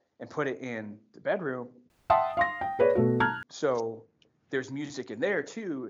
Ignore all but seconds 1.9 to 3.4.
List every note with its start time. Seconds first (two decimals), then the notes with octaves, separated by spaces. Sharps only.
2.10 E5 F#5 G5 A5 C6 D#6
2.37 F5 C6 A#6
2.61 G5
2.79 G#4 B4 C#5 D5
2.95 B2 A3 F#4
3.20 A5 A#5 F6 F#6 G#6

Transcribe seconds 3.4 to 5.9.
So there's music in there too.